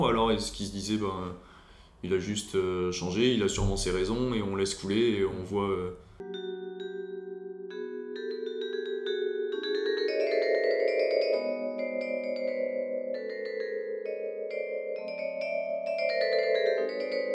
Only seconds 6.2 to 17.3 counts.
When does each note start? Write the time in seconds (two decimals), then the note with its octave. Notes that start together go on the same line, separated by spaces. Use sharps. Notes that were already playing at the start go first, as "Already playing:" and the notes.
Already playing: F#3 A#3 D4 F#4 G4
6.34 F#4
6.80 G4
7.71 B3 E4 F#4 G#4
8.16 G4 A4
8.31 G4 A4
8.46 F#4
8.62 G4
8.73 G#4
8.86 G4
9.06 F#4 G#4
9.52 A3 C#4 E4 G4
9.63 F#4 G#4
9.75 G4 A4
9.86 G#4 A#4
9.97 G#4 A#4
10.08 C#5 D#5
10.20 D5 E5
10.27 C5
10.31 A4 B4
10.42 A#4 C5
10.55 A#4
10.64 B4
10.71 C5
10.80 C#5
10.88 C5 D5
10.99 C#5 D#5
11.11 C#5 D#5
11.21 C#5 D#5
11.33 G#3 B3 D#4 F#4 C#5 D#5
11.78 C5 D5
12.01 C5 D5
12.24 C#5
12.36 C5
12.48 B4 C#5
13.14 G#3 C#4 F#4 A4 B4
13.30 A#4 C5
13.45 A4 B4
13.60 G#4 A#4
14.06 C#5 D#5
14.51 C5 D5
14.96 F#3 A3 C4 D#5
15.08 D5
15.18 C#5 D#5
15.41 D5 E5
15.86 D5 E5
15.98 C5 D5
16.09 A#4 C5
16.21 A4 B4
16.32 A4 B4
16.39 C5
16.43 A4 B4
16.55 G#4 A#4
16.66 G4 A4
16.77 G#3 C4 D#4 F#4
16.89 B4 C#5
17.00 C5 D5
17.12 B4 C#5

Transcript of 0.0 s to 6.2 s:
Ou alors est-ce qu'ils se disaient, ben, il a juste euh, changé, il a sûrement ses raisons et on laisse couler et on voit euh,